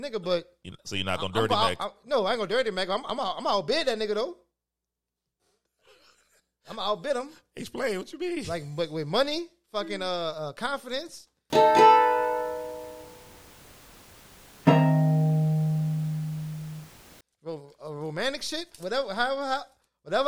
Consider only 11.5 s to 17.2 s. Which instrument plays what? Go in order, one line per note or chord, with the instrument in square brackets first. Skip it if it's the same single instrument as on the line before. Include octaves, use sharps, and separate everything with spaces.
[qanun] D#4 A4
A4 B4 A5
[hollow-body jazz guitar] D#3 C4 A#4 E5 A#5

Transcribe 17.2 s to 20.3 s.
romantic shit, whatever, however, how, whatever